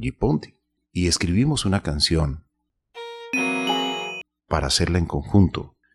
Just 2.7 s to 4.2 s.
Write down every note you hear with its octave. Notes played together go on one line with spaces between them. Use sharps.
A#4
E3 F#3 A#3 C4 D#7
G#4 G#5 F#7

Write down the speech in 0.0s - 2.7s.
Giponte. Y escribimos una canción